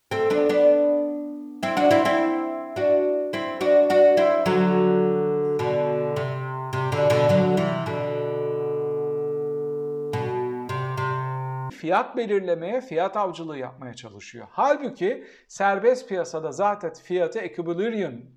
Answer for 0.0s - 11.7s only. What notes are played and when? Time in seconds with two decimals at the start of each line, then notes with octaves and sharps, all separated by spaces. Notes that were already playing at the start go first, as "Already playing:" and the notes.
0.11 A3 C4
0.30 B3 D4
0.49 B3 D4
1.63 C4 E4
1.77 D4 F#4
1.91 C4 E4
2.05 C4 E4
2.76 D4 F#4
3.33 C4 E4
3.61 D4 F#4
3.90 D4 F#4
4.17 C4 E4
4.46 D3 F#3
5.59 B2 D3
6.16 C3
6.73 C3
6.92 B2 D3
7.10 B2 D3
7.29 D3 F#3
7.57 C3 E3
7.86 B2 D3
10.13 B2
10.69 C3
10.97 C3